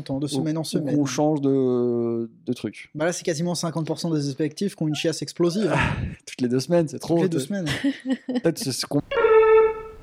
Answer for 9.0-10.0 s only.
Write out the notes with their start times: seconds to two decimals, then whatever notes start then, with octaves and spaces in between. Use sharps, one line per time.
9.11 C#5
9.17 A#4
9.22 A4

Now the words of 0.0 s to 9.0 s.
temps, de semaine en semaine. qu'on change de, de truc. Bah là, c'est quasiment 50% des effectifs qui ont une chiasse explosive. Toutes les deux semaines, c'est trop. Toutes les deux semaines. Peut-être c'est ce qu'on